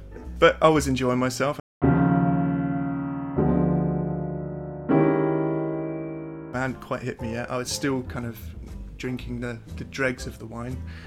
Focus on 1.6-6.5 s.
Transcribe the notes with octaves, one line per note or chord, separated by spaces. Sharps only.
D#2 C#3 F3
D2 D3 F3 G#3 B3
D#3 G#3 C#4 E4 G4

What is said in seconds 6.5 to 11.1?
I hadn't quite hit me yet. I was still kind of drinking the, the dregs of the wine,